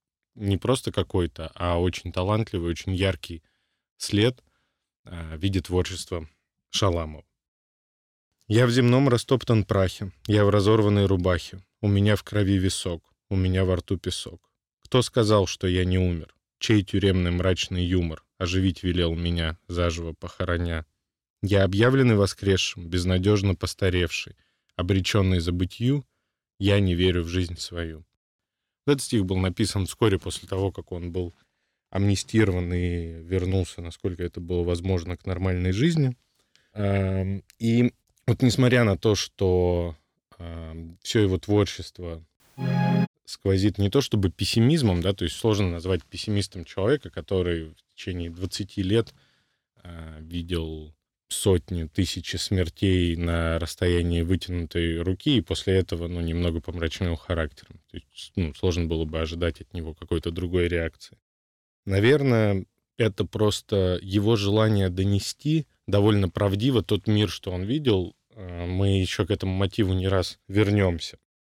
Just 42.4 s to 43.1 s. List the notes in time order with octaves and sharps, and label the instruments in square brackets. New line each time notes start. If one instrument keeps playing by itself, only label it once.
[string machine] C3 F3 G#3 G#5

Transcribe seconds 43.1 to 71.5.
сквозит не то чтобы пессимизмом, да, то есть сложно назвать пессимистом человека, который в течение 20 лет э, видел сотни, тысячи смертей на расстоянии вытянутой руки, и после этого, ну, немного помрачнел характером. То есть, ну, сложно было бы ожидать от него какой-то другой реакции. Наверное, это просто его желание донести довольно правдиво тот мир, что он видел. Э, мы еще к этому мотиву не раз вернемся.